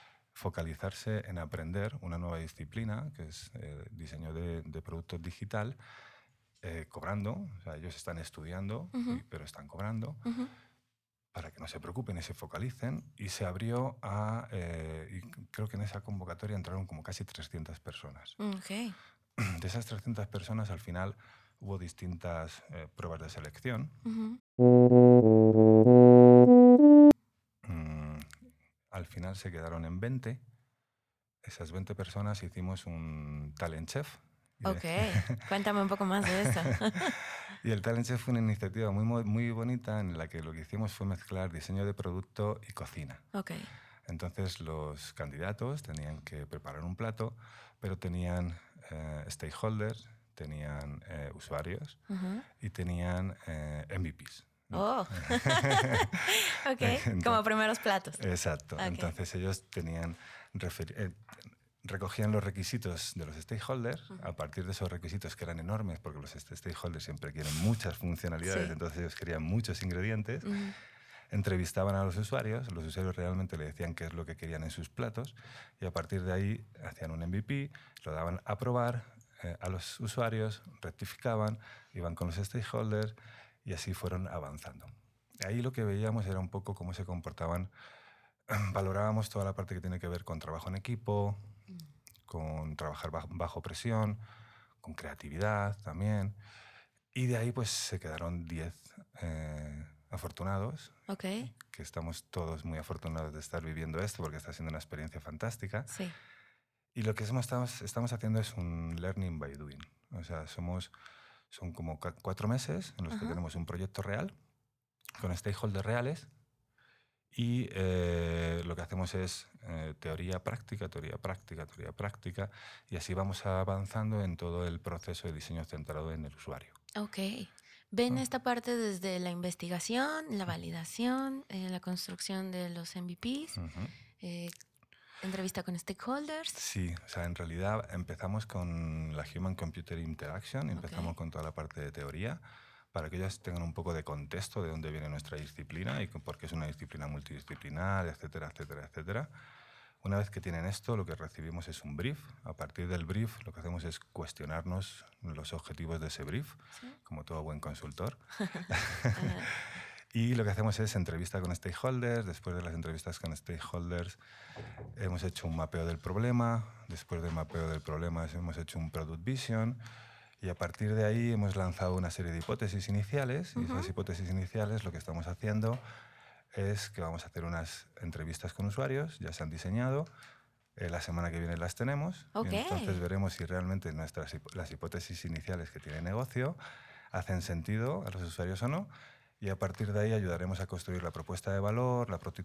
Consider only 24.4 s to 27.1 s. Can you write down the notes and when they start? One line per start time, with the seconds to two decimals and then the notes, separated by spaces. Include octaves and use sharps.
24.59 B2
24.90 B2
25.22 A2
25.54 A2
25.85 B2
26.47 B3
26.78 D4